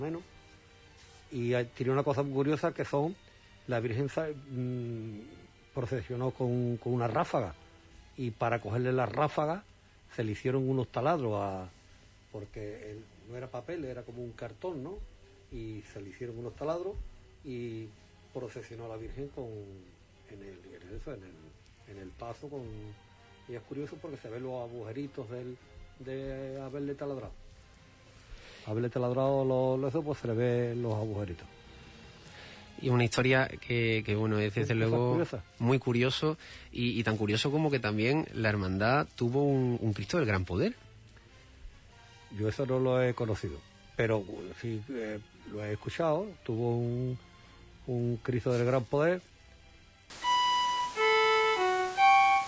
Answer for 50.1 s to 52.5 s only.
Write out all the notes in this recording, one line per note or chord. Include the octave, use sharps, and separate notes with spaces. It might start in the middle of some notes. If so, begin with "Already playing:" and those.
B5
A4 B5
F#4
G5 C#6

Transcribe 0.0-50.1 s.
menos. Y tiene una cosa muy curiosa que son la Virgen mm, procesionó con, con, una ráfaga y para cogerle la ráfaga se le hicieron unos taladros a, porque no era papel, era como un cartón, ¿no? Y se le hicieron unos taladros y procesionó a la Virgen con, en, el, en, el, paso con, y es curioso porque se ven los agujeritos del, de haberle taladrado. Haberle taladrado los, los pues se le ven los agujeritos. Y una historia que, que bueno, es desde luego muy curioso y, tan curioso como que también la hermandad tuvo un, Cristo del gran poder. Yo eso no lo he conocido, pero sí eh, lo he escuchado. Tuvo un, un Cristo del gran poder,